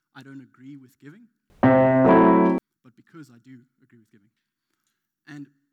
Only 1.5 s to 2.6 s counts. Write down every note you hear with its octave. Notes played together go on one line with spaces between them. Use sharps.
C3 C4
F#3 A3 E4